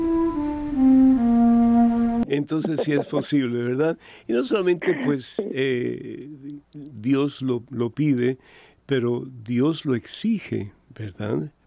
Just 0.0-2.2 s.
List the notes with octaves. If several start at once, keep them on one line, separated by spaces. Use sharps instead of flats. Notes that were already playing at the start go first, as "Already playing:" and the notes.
Already playing: E4
D4
C4
A#3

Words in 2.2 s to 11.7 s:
Entonces sí es posible, ¿verdad? Y no solamente pues eh, Dios lo, lo, pide, pero Dios lo exige, ¿verdad?